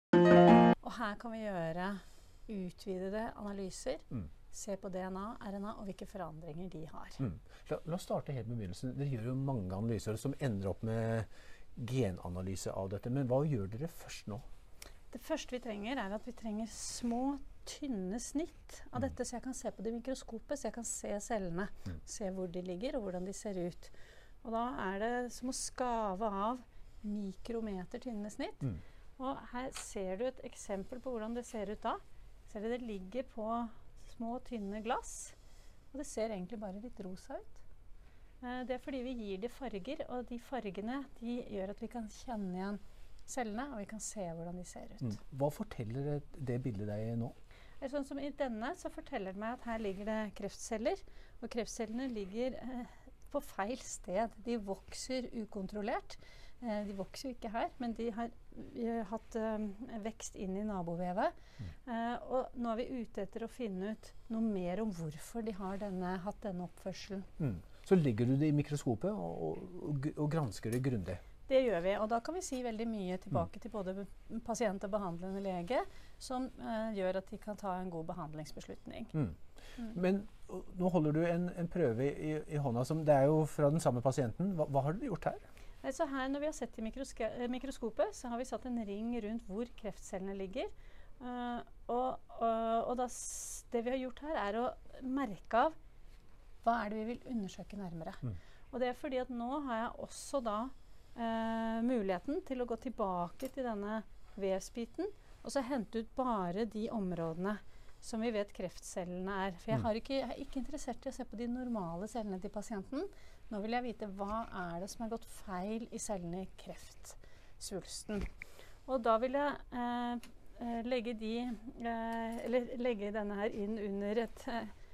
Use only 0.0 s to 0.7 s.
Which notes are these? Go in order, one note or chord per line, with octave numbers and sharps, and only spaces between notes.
F3
D#5
F3
F5
A#3 G#5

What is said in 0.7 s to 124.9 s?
Og her kan vi gjøre utvidede analyser. Mm. Se på DNA, RNA og hvilke forandringer de har. Mm. La, la, oss starte helt med begynnelsen. Dere gjør jo mange analyser som ender opp med genanalyse av dette. Men hva gjør dere først nå? Det første vi trenger, er at vi trenger små, tynne snitt av mm. dette, så jeg kan se på det i mikroskopet. Så jeg kan se cellene. Mm. Se hvor de ligger, og hvordan de ser ut. Og da er det som å skave av mikrometer tynne snitt. Mm. Og her ser du et eksempel på hvordan det ser ut da. Ser du det ligger på små, tynne glass. Og det ser egentlig bare litt rosa ut. Eh, det er fordi vi gir de farger, og de fargene de gjør at vi kan kjenne igjen cellene, og vi kan se hvordan de ser ut. Mm. Hva forteller det bildet deg nå? Sånn som I denne så forteller det meg at her ligger det kreftceller. Og kreftcellene ligger eh, på feil sted. De vokser ukontrollert. Eh, de vokser jo ikke her, men de har, har hatt um, vekst inn i nabovevet. Mm. Uh, og nå er vi ute etter å finne ut noe mer om hvorfor de har denne, hatt denne oppførselen. Mm. Så legger du det i mikroskopet og, og, og gransker det grundig? Det gjør vi, og da kan vi si veldig mye tilbake mm. til både pasient og behandlende lege, som uh, gjør at de kan ta en god behandlingsbeslutning. Mm. Mm. Men nå holder du en, en prøve i, i, hånda som Det er jo fra den samme pasienten. Hva, hva har dere gjort her? Så her, Når vi har sett i eh, mikroskopet, så har vi satt en ring rundt hvor kreftcellene ligger. Uh, og, og, og da, det vi har gjort her, er å merke av hva er det vi vil undersøke nærmere. Mm. Og det er fordi at nå har jeg også da uh, muligheten til å gå tilbake til denne vevsbiten og så hente ut bare de områdene som vi vet kreftcellene er. For jeg, har ikke, jeg, er ikke interessert i å se på de normale cellene til pasienten. Nå vil jeg vite hva er det som er gått feil i cellene i kreftsvulsten. Og da vil jeg eh, eh legge, de, eh, eller legge denne her inn under et eh,